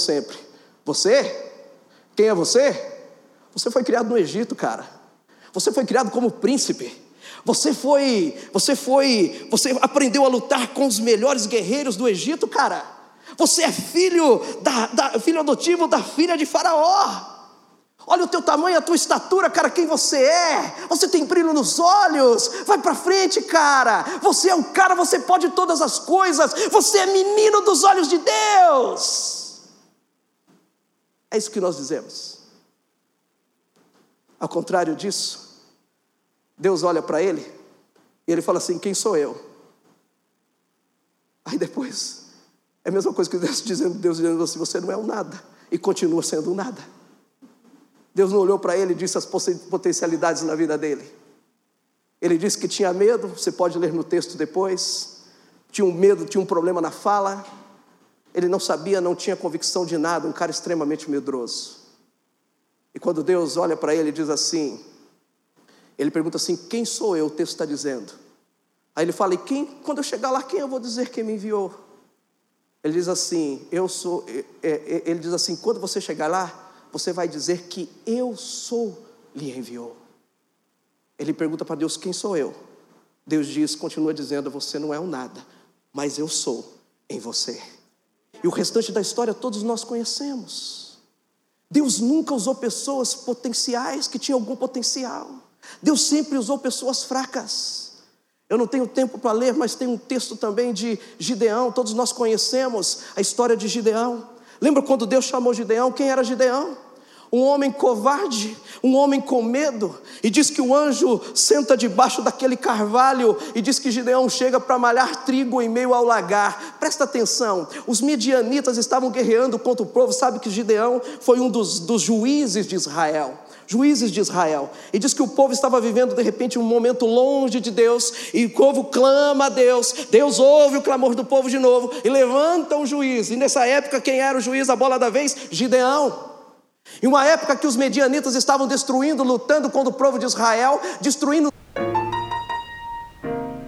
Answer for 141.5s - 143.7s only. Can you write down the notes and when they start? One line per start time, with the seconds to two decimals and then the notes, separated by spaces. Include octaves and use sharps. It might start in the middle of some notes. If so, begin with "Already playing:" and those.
141.76 A2 F3 A#3 C#5
141.95 A5
142.12 A#5
142.31 A#5
142.49 A#5
143.23 C3 D#3 A#3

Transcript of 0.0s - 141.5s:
sempre. Você? Quem é você? Você foi criado no Egito, cara. Você foi criado como príncipe. Você foi, você foi, você aprendeu a lutar com os melhores guerreiros do Egito, cara. Você é filho da, da filho adotivo da filha de Faraó. Olha o teu tamanho, a tua estatura, cara, quem você é. Você tem brilho nos olhos. Vai para frente, cara. Você é o cara, você pode todas as coisas. Você é menino dos olhos de Deus. É isso que nós dizemos. Ao contrário disso, Deus olha para ele e ele fala assim: Quem sou eu? Aí depois, é a mesma coisa que Deus dizendo, Deus dizendo assim: Você não é um nada, e continua sendo um nada. Deus não olhou para ele e disse as potencialidades na vida dele. Ele disse que tinha medo, você pode ler no texto depois. Tinha um medo, tinha um problema na fala. Ele não sabia, não tinha convicção de nada, um cara extremamente medroso. E quando Deus olha para ele e diz assim: ele pergunta assim: Quem sou eu? O texto está dizendo. Aí ele fala: E quem, quando eu chegar lá, quem eu vou dizer quem me enviou? Ele diz assim: Eu sou. Ele diz assim: quando você chegar lá, você vai dizer que eu sou, lhe enviou. Ele pergunta para Deus: Quem sou eu? Deus diz, continua dizendo: Você não é um nada, mas eu sou em você. E o restante da história todos nós conhecemos. Deus nunca usou pessoas potenciais que tinham algum potencial. Deus sempre usou pessoas fracas. Eu não tenho tempo para ler, mas tem um texto também de Gideão, todos nós conhecemos a história de Gideão. Lembra quando Deus chamou Gideão? Quem era Gideão? um homem covarde, um homem com medo, e diz que o anjo senta debaixo daquele carvalho e diz que Gideão chega para malhar trigo em meio ao lagar. Presta atenção, os medianitas estavam guerreando contra o povo, sabe que Gideão foi um dos, dos juízes de Israel juízes de Israel, e diz que o povo estava vivendo de repente um momento longe de Deus, e o povo clama a Deus, Deus ouve o clamor do povo de novo, e levanta um juiz, e nessa época quem era o juiz, a bola da vez? Gideão. Em uma época que os medianitas estavam destruindo, lutando contra o povo de Israel, destruindo